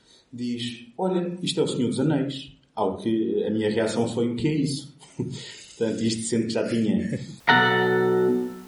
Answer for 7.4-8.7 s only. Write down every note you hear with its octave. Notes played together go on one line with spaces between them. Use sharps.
B1 G#2 B2 A4 F#5 A#5